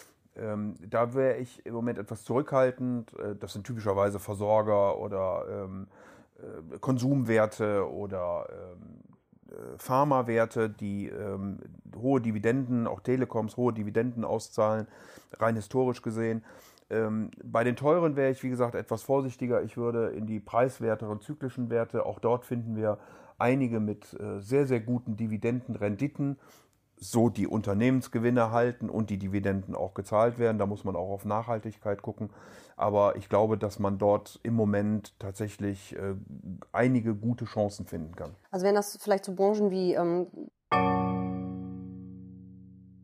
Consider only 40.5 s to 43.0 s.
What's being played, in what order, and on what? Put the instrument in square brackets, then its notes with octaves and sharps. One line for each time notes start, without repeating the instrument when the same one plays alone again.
[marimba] F2 A#2 F#3 C#4 C#5 D5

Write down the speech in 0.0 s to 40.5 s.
Ähm, da wäre ich im Moment etwas zurückhaltend. Äh, das sind typischerweise Versorger oder ähm, äh, Konsumwerte oder ähm, äh, Pharmawerte, die ähm, hohe Dividenden, auch Telekoms hohe Dividenden auszahlen, rein historisch gesehen. Ähm, bei den teuren wäre ich, wie gesagt, etwas vorsichtiger. Ich würde in die preiswerteren zyklischen Werte, auch dort finden wir einige mit äh, sehr, sehr guten Dividendenrenditen, so die Unternehmensgewinne halten und die Dividenden auch gezahlt werden. Da muss man auch auf Nachhaltigkeit gucken. Aber ich glaube, dass man dort im Moment tatsächlich äh, einige gute Chancen finden kann. Also wären das vielleicht so Branchen wie ähm,